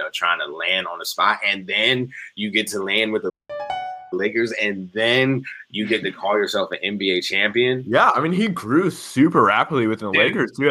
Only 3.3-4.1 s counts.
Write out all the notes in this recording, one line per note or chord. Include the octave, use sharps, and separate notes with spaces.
D5
G#5
F#5